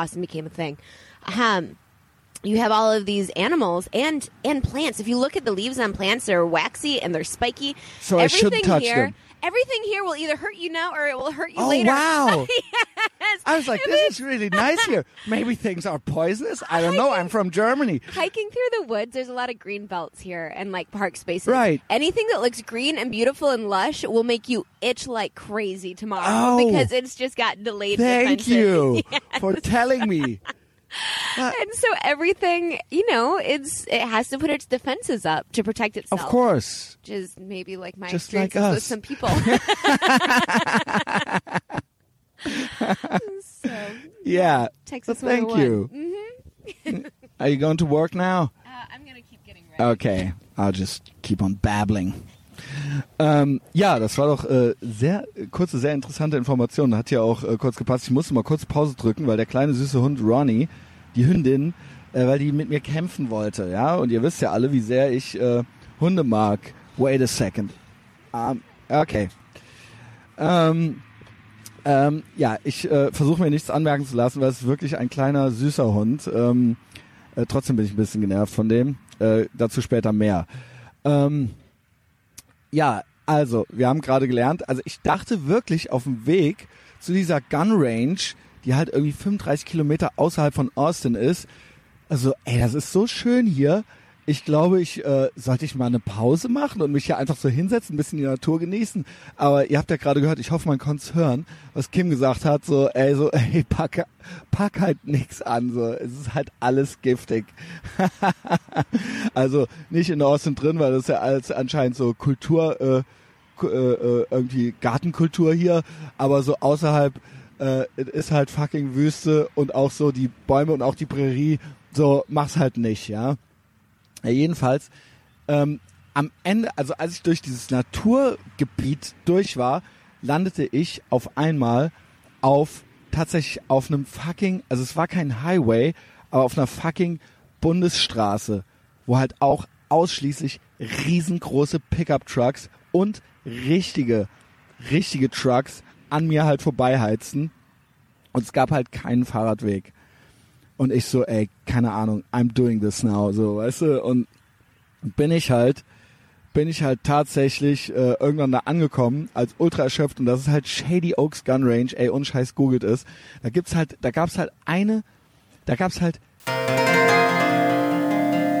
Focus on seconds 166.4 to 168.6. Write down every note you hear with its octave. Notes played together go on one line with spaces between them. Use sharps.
C3 A#4
C3
A#4
F3 C5
A#4
C3 G#4
F3
D4
C3
C3
F3
G#3
F3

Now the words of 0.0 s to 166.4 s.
Austin became a thing. Um, you have all of these animals and and plants. If you look at the leaves on plants, they're waxy and they're spiky. So I shouldn't Everything touch here, them. Everything here will either hurt you now or it will hurt you Oh later. wow! yes. I was like, this is really nice here. Maybe things are poisonous. I don't know. I'm from Germany. hiking through the woods, there's a lot of green belts here and like park spaces. Right. Anything that looks green and beautiful and lush will make you itch like crazy tomorrow Oh. because it's just got delayed. Thank you for telling me. And so everything, you know, it's it has to put its defenses up to protect itself. Of course. Which is maybe like my Just like experiences with us. some people. so Yeah. Texas Well, thank 101. you. Are you going to work now? Uh, I'm gonna keep getting ready. Okay, I'll just keep on babbling. Ähm, ja, das war doch äh, sehr kurze, sehr interessante Information. Hat ja auch äh, kurz gepasst. Ich musste mal kurz Pause drücken, weil der kleine süße Hund Ronnie, die Hündin, äh, weil die mit mir kämpfen wollte. Ja, und ihr wisst ja alle, wie sehr ich äh, Hunde mag. Wait a second. Um, okay. Ähm, ähm, ja, ich äh, versuche mir nichts anmerken zu lassen, weil es ist wirklich ein kleiner süßer Hund. Ähm, äh, trotzdem bin ich ein bisschen genervt von dem. Äh, dazu später mehr. Ähm, ja, also, wir haben gerade gelernt, also ich dachte wirklich auf dem Weg zu dieser Gun Range, die halt irgendwie 35 Kilometer außerhalb von Austin ist. Also, ey, das ist so schön hier. Ich glaube, ich äh, sollte ich mal eine Pause machen und mich hier einfach so hinsetzen, ein bisschen die Natur genießen. Aber ihr habt ja gerade gehört, ich hoffe, man konnte hören, was Kim gesagt hat, so, ey, so, ey, pack, pack halt nix an, so, es ist halt alles giftig. also nicht in Austin drin, weil das ist ja alles anscheinend so Kultur, äh, äh, äh, irgendwie Gartenkultur hier, aber so außerhalb äh, ist halt fucking Wüste und auch so die Bäume und auch die Prärie, so mach's halt nicht, ja. Ja jedenfalls, ähm, am Ende, also als ich durch dieses Naturgebiet durch war, landete ich auf einmal auf tatsächlich auf einem fucking, also es war kein Highway, aber auf einer fucking Bundesstraße, wo halt auch ausschließlich riesengroße Pickup-Trucks und richtige, richtige Trucks an mir halt vorbeiheizen. Und es gab halt keinen Fahrradweg. Und ich so, ey, keine Ahnung, I'm doing this now, so, weißt du, und bin ich halt bin ich halt tatsächlich äh, irgendwann da angekommen als ultra erschöpft. Und das ist halt Shady Oaks Gun Range, ey, unscheiß googelt es. Da gibt's halt, da gab's halt eine, da gab's halt